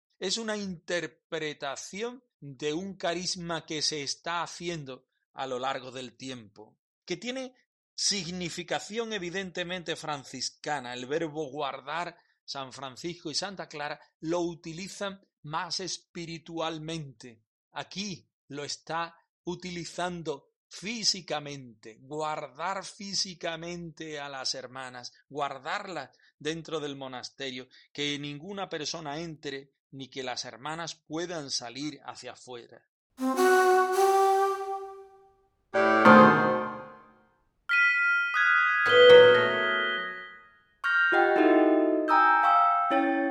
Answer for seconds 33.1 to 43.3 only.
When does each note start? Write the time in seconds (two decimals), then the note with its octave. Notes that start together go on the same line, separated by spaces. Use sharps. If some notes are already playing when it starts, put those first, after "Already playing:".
33.19 C4
33.36 F#4
33.94 G4
35.75 A2 G4 D5
36.05 D2 B2 D#3 A3 G#4 C5 A5 C6
37.69 F6 B6 D#7
38.34 D#6 F#6 G#6
38.86 A2 B3 B6 G7
39.09 A#2 F#3
39.34 A3 A#6
40.84 C#6 F6 G6 A#6
41.12 F4 G4 D#5 F#5 G5
41.36 D#4 E4 F#4 A4 D#5 E5
42.08 G5 G#5 A#5 D#6 E6 G6
42.43 F5 G5 C#6 E6
42.90 C#4 E4 C#5 G5 A6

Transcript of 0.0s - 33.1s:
Es una interpretación de un carisma que se está haciendo a lo largo del tiempo, que tiene significación evidentemente franciscana. El verbo guardar, San Francisco y Santa Clara lo utilizan más espiritualmente. Aquí lo está utilizando físicamente, guardar físicamente a las hermanas, guardarlas dentro del monasterio, que ninguna persona entre ni que las hermanas puedan salir hacia afuera.